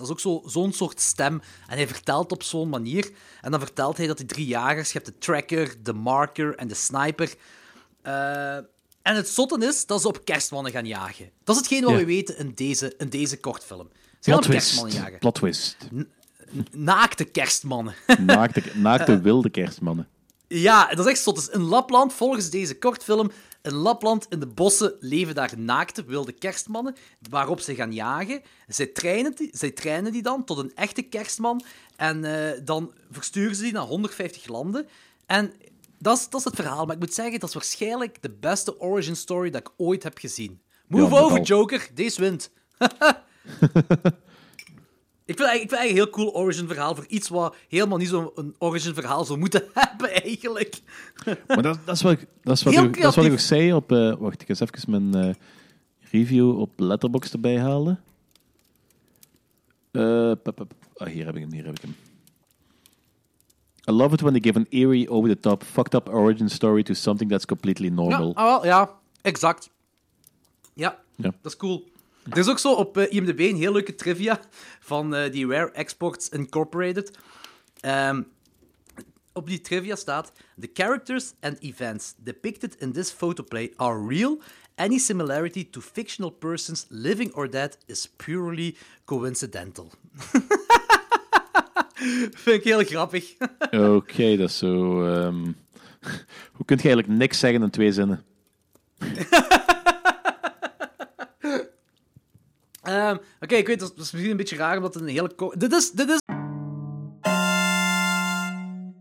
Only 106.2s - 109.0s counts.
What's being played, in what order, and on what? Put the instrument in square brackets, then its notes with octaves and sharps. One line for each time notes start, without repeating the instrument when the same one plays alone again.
[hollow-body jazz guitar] G#2 D3
[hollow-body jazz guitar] F#3 D#5 [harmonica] F5 A5 C6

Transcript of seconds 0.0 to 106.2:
Dat is ook zo, zo'n soort stem. En hij vertelt op zo'n manier. En dan vertelt hij dat die drie jagers, je hebt de tracker, de marker en de sniper... eh, en het zotte is dat ze op kerstmannen gaan jagen. Dat is hetgeen wat Ja. we weten in deze, in deze kortfilm. Ze gaan op kerstmannen jagen. Plot twist. Naakte kerstmannen. Naakte, naakte wilde kerstmannen. Ja, dat is echt zot. Dus in Lapland, volgens deze kortfilm, in Lapland in de bossen leven daar naakte wilde kerstmannen, waarop ze gaan jagen. Zij trainen die, zij trainen die dan tot een echte kerstman en eh, dan versturen ze die naar 150 landen. En dat is, dat is het verhaal. Maar ik moet zeggen, dat is waarschijnlijk de beste origin story dat ik ooit heb gezien. Move Ja, over. Joker. Deze wint. ik, vind, eigenlijk- ik vind eigenlijk een heel cool origin verhaal voor iets wat helemaal niet zo'n origin verhaal zou moeten hebben, eigenlijk. Maar dat, dat, is wat ik, dat, is wat ik, dat is wat ik ook zei op... eh, wacht, ik ga eens even mijn eh, review op Letterboxd erbij halen. Eh, pap, pap. Ah, hier heb ik hem, hier heb ik hem. I love it when they give an eerie, over-the-top, fucked up origin story to something that's completely Ja, normal. ah, wel, ja, exact. Ja, Ja. dat is cool. Er is ook zo op eh, IMDb een heel leuke trivia van eh, die Rare Exports Incorporated. Ehm, op die trivia staat: The characters and events depicted in this photoplay are real. Any similarity to fictional persons, living or dead, is purely coincidental. Vind ik heel grappig. Oké, dat is zo... ehm, hoe kun je eigenlijk niks zeggen in twee zinnen? Ehm, Oké, ik weet, dat is, dat is misschien een beetje raar, omdat het een hele. Dit is, dit is